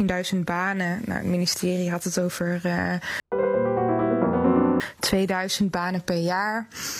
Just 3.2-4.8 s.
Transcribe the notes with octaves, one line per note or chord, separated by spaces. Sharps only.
G3 B4
C5
B4
A#2 C5
G4
A#2 F#4
E4
G3 E4
B3
F2 A#3
B3
F#3 C4
D4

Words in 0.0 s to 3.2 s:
13.000 banen. Nou, het ministerie had het over uh, eh,